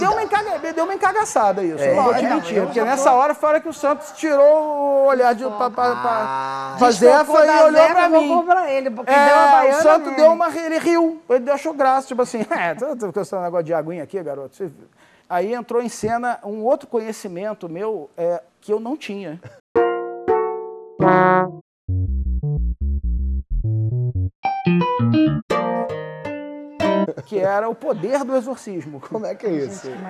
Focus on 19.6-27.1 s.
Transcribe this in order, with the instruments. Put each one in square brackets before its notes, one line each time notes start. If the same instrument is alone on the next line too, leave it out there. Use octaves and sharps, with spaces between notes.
[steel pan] F4 A#4
F#4 A4
[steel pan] D#3 E4 F4 [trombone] F#3
[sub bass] F#2
C2
B1
D3
A#1
C#2
A#1
C2
E1
A2
B2
F#2
[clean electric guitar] G5
F3
B4
A#2
D#4
D2
[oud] F3 A#3 D5
D#3
D4
G3 D#4 E4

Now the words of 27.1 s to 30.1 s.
que era o poder do exorcismo. Como é que é isso?